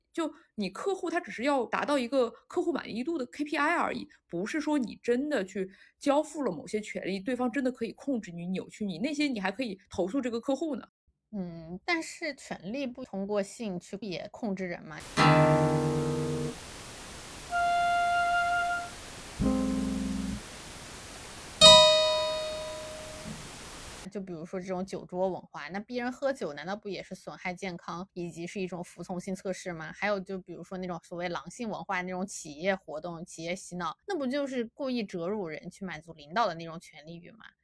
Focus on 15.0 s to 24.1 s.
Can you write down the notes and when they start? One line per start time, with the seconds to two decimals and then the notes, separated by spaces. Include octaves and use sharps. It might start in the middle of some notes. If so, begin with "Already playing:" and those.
15.17 E2 D3 D#3 E5 F5 G#5
17.52 F5
19.40 B1 G#3 C4
21.62 D#5 B5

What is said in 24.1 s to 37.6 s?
就比如说这种酒桌文化，那逼人喝酒，难道不也是损害健康以及是一种服从性测试吗？还有就比如说那种所谓狼性文化那种企业活动、企业洗脑，那不就是故意折辱人去满足领导的那种权利欲吗？